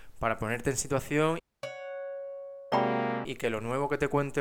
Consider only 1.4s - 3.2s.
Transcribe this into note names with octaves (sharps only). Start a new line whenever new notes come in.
C#5 F#5
C3 G#3 A#3 F#4 D5 G5 B5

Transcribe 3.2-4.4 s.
y que lo nuevo que te cuente